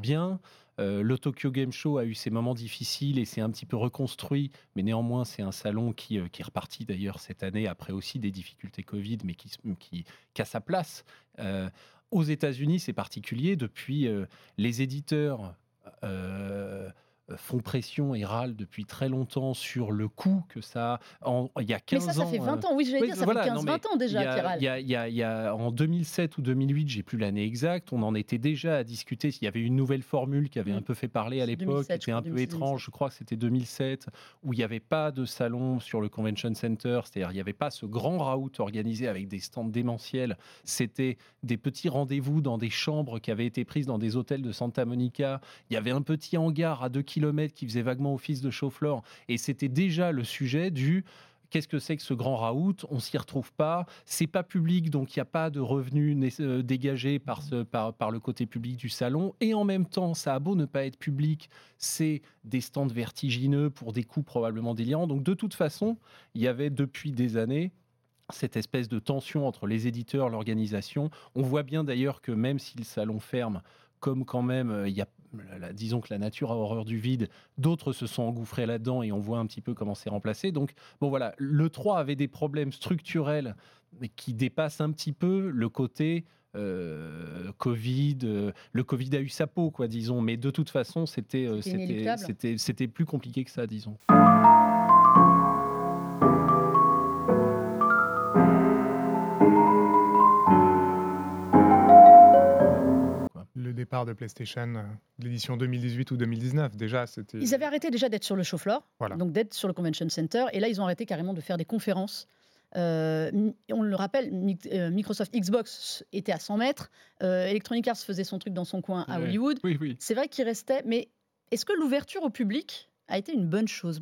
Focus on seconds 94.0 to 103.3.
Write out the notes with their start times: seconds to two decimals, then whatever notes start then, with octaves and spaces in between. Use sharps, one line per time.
94.09 A2 F3 A3 D4 F4 D#6
94.26 D6
94.44 A#5
94.89 C6
95.05 D6
95.15 C#2 C#3 F3 C#6
96.21 E2 C#3 E3 G3 D6
96.48 D6
96.74 C#6
97.28 A2 F#3 B3
97.81 D6
97.90 F6
97.98 E6
98.17 D#6
98.34 C2 C3 F3 G#3
99.14 A5
99.40 G2 D#3 G#3 A5
99.56 A#5
99.67 B5
99.94 B5
100.15 B5
100.20 C6
100.46 F#2 D3 F#3 A5
101.53 G1 F#2 D#3 G#3 C4 G#5
101.71 G5
101.89 F5
102.06 F5
102.34 C#5
102.60 F#1 F2 C3 D5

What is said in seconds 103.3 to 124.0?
Quoi. Le départ de PlayStation, l'édition 2018 ou 2019, déjà, c'était. Ils avaient arrêté déjà d'être sur le show floor, donc d'être sur le Convention Center, et là, ils ont arrêté carrément de faire des conférences euh, on le rappelle, euh, Microsoft Xbox était à 100 mètres, euh, Electronic Arts faisait son truc dans son coin à Hollywood. C'est vrai qu'il restait, mais est-ce que l'ouverture au public a été une bonne chose?